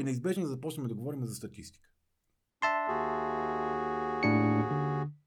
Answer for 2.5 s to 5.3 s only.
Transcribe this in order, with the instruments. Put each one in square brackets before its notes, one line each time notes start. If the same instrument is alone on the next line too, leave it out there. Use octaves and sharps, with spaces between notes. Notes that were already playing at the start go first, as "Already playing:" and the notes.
[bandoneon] D4 [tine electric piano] E5 A5 C6
[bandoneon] D#2 F#4 G#4
[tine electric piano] A2 D4 C#7
D3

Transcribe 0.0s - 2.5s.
е неизбежно да започнем да говорим за статистика.